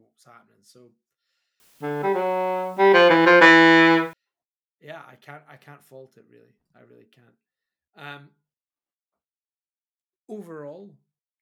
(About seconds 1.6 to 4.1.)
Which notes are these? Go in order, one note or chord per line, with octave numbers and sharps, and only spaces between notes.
D3
G3
F#3
G3
F3
E3
F3
E3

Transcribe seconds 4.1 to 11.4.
yeah, I can't I can't fault it really. I really can't. Um overall,